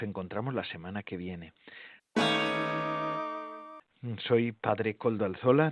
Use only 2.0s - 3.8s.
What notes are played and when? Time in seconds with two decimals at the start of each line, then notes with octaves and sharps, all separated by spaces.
2.16 D#2 A3 C#4 D#4 B4 E5 F5 D6